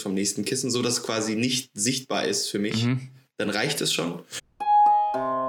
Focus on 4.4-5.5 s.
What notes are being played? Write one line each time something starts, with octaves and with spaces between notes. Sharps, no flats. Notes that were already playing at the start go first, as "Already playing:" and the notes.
G#5
D#5
C3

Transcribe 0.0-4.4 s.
vom nächsten Kissen, so dass quasi nicht sichtbar ist für mich. Mhm. Dann reicht es schon.